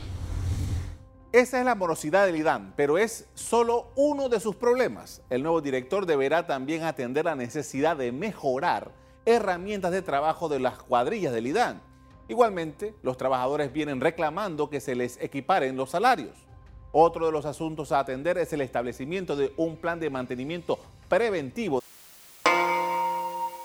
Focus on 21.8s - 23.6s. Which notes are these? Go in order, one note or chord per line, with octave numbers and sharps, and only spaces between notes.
F3 A#5